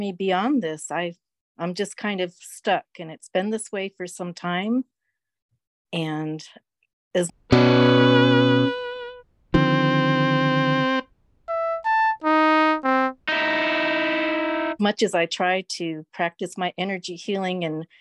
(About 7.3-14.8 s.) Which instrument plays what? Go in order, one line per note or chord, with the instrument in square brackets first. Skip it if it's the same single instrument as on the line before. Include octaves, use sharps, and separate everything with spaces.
[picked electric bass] B2 [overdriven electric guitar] C#4 D5 [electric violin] B4
[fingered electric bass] D3 D#3 F3 [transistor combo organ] C4
[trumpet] E5
A5
D#4
C4
[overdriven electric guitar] D#4 E4